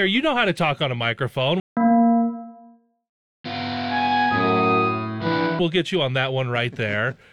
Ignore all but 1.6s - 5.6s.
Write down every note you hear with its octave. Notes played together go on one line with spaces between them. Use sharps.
A#3
B3 F4
G#5
F#2 A2 D#6
E3 F3 D4 B4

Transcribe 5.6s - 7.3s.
We'll get you on that one right there.